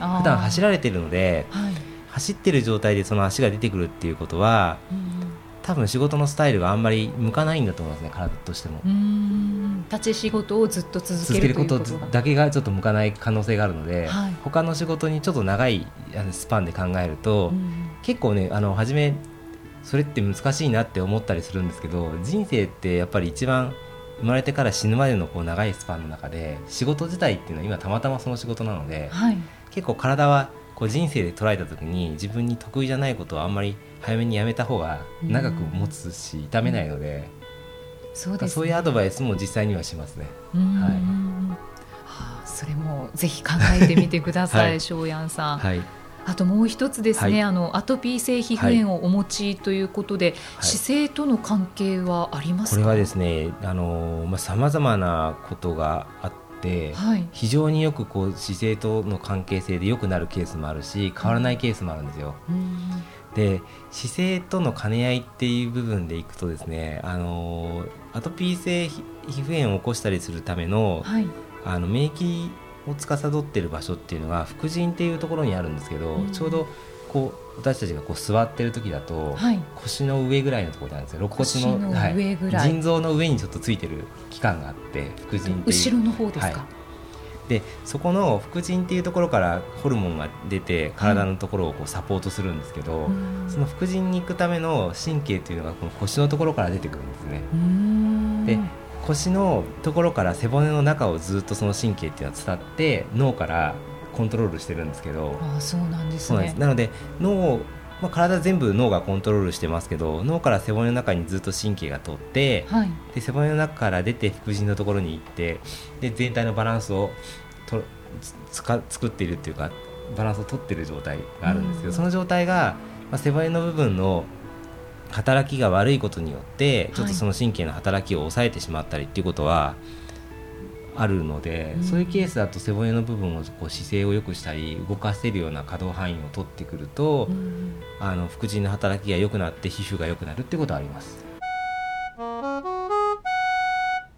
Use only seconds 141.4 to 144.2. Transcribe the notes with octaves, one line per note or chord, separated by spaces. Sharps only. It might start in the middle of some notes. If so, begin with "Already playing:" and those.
F#5
A#3
C#4
F#4
G#4
F#5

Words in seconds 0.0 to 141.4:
普段走られてるので、はい、走ってる状態でその足が出てくるっていうことは多分仕事のスタイルがあんまり向かないんだと思いますね体としても。立ち仕事をずっと続けることだけがちょっと向かない可能性があるので、はい、他の仕事にちょっと長いスパンで考えると結構ねあの初めそれって難しいなって思ったりするんですけど人生ってやっぱり一番生まれてから死ぬまでのこう長いスパンの中で仕事自体っていうのは今たまたまその仕事なので、はい、結構体はこう人生で捉えた時に自分に得意じゃないことはあんまり早めにやめた方が長く持つし痛めないので、そうです、ね、そういうアドバイスも実際にはしますね。はい、あ、それもぜひ考えてみてください、 翔、は、や、んさん。はい。あともう一つですね、はい、あのアトピー性皮膚炎をお持ちということで、はい、姿勢との関係はありますこれはですね、あのまあさまざまなことがあって、はい、非常によくこう姿勢との関係性で良くなるケースもあるし変わらないケースもあるんですよ。で姿勢との兼ね合いっていう部分でいくとですねあのアトピー性皮膚炎を起こしたりするための,、あの免疫を司っている場所っていうのが副腎っていうところにあるんですけど、うん、ちょうどこう私たちがこう座ってる時だと、はい、腰の上ぐらいのところなんですよ。肋骨のはい、腎臓の上にちょっとついてる器官があって副腎っていう。後ろの方ですか、はい、でそこの副腎っていうところからホルモンが出て体のところをこうサポートするんですけど、その副腎に行くための神経っていうのがこの腰のところから出てくるんですね。で腰のところから背骨の中をずっとその神経っていうのは伝って脳からコントロールしてるんですけど。あそうなんですね。なので脳まあ、体全部脳がコントロールしてますけど脳から背骨の中にずっと神経が通って、はい、で背骨の中から出て副腎のところに行ってで全体のバランスをとつか作っているっていうかバランスを取っている状態があるんですけど、その状態が、まあ、背骨の部分の働きが悪いことによってちょっとその神経の働きを抑えてしまったりっていうことはあるので、うん、そういうケースだと背骨の部分をこう姿勢を良くしたり動かせるような可動範囲を取ってくると、うん、あの副腎の働きが良くなって皮膚が良くなるってことはあります。